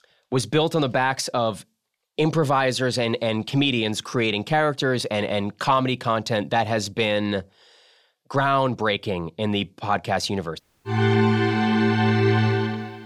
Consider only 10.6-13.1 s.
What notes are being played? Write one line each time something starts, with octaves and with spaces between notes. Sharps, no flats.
A2 G4 F#5 G5 A5 C6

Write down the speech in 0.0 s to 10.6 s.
was built on the backs of improvisers and, and comedians creating characters and, and comedy content that has been groundbreaking in the podcast universe.